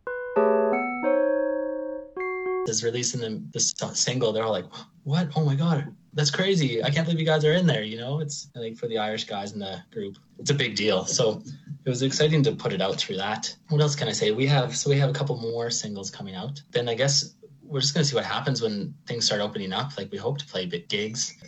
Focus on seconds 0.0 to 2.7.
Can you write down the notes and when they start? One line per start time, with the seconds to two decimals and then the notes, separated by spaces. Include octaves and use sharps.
0.07 B4 C6
0.36 A3 G4 G#4 B4 C#5 A5
0.72 B3 E6 C#7
1.03 D#4 C5 C#5
2.17 F#4 C7
2.46 F#4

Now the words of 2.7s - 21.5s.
is releasing the, this single," they're all like, "What? Oh my god, that's crazy! I can't believe you guys are in there." You know, it's I think for the Irish guys in the group, it's a big deal. So it was exciting to put it out through that. What else can I say? We have so we have a couple more singles coming out. Then I guess we're just going to see what happens when things start opening up. Like we hope to play big gigs.